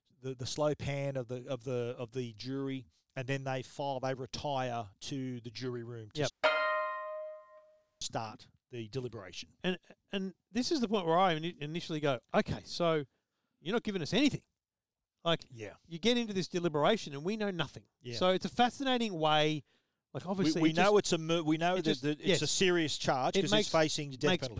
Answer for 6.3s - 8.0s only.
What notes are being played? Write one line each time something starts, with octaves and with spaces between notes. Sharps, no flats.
D#5 C6 F6